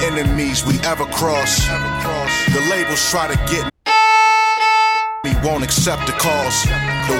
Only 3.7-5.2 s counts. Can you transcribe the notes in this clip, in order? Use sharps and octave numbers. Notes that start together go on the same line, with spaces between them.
A4
A4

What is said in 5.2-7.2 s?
me, won't accept the calls. The